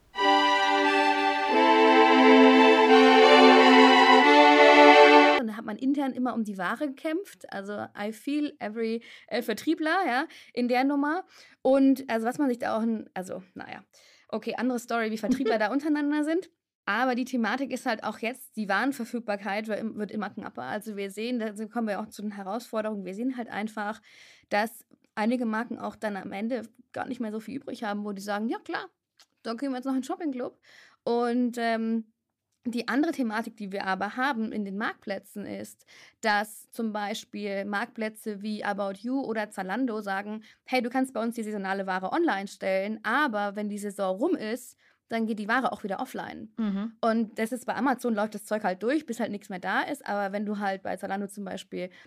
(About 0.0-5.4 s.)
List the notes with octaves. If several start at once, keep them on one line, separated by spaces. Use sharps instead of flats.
D4 G4 B5
A5
A5
C4 E4 A4
A5
C4 F#4 A4 G5
D5
B5
D4 F#4 A4 A5
E5
G5